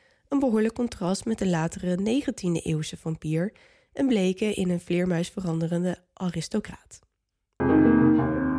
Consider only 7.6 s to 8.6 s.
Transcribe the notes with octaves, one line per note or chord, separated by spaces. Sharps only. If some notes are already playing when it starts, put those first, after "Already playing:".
Already playing: F2 C3 G#3
D#3
A#3
D#3
D#2
C4